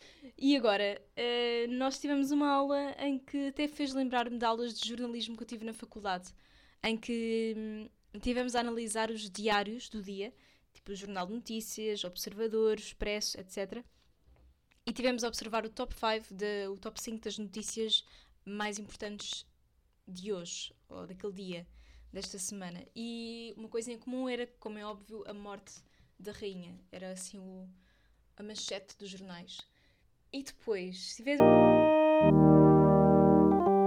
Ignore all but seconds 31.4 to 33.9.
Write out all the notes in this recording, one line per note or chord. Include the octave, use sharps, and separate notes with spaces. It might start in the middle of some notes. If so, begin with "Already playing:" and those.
Already playing: A#1 A#2 A#3 D#4 G4 D#5
D#2 D#3 G3
G4
F4
G3 G4